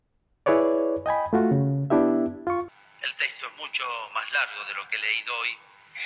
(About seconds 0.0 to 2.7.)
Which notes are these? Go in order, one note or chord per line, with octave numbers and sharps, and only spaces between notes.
E4 G#4 B4 C#5 D5
D#5 G5 G#5 B5
A3 F4 F#4
C#3
B3 D4 E4 G4 E5
F4 C#6